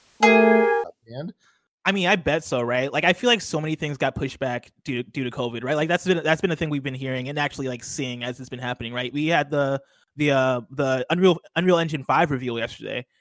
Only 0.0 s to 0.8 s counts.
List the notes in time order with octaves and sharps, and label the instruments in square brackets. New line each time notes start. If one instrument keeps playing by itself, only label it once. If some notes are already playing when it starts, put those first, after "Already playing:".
[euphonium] A3 [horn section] G4 G#5 [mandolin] G#4 [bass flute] A#4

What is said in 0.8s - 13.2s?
I. I mean, I bet so, right? Like, I feel like so many things got pushed back due to, due to COVID, right? Like that's been that's been a thing we've been hearing and actually like seeing as it's been happening, right? We had the the uh the Unreal Unreal Engine five reveal yesterday,